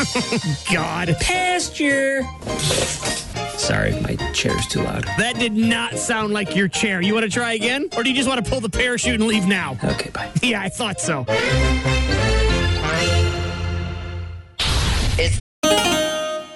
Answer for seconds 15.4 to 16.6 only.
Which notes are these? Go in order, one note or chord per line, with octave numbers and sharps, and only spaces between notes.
D#4
G#4
A#4
F4
D#4